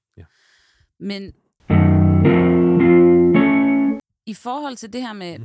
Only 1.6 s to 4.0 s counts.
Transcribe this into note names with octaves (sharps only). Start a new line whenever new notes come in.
F#2 D#3 A3
F3 A3 C4 F4 A#4
F3 C4 F4
A3 C#4 A4 C#5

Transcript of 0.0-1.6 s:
Ja. Men